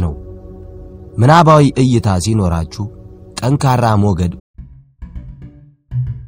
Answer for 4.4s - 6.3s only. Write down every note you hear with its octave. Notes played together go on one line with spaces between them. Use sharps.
C#3
E3
D3
C#3
D3
B2
A2